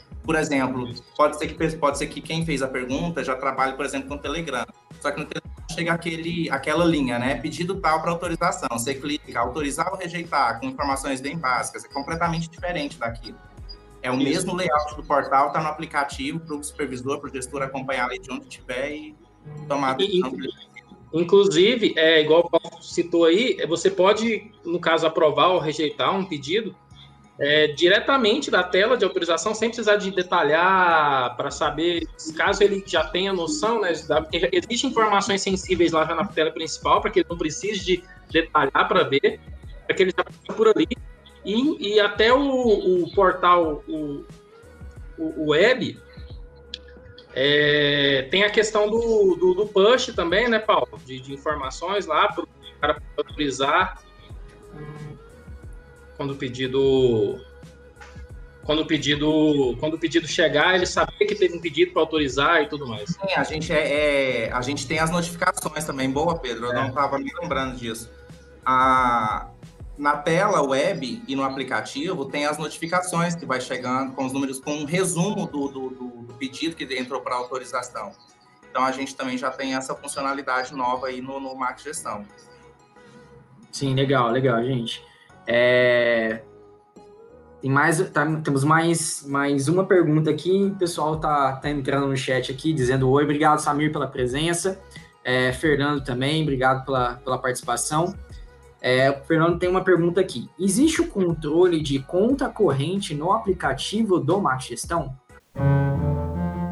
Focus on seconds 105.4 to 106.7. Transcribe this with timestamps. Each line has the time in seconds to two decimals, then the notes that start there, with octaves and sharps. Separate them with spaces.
105.56 F2 C#3
105.95 E2 D3
106.35 F3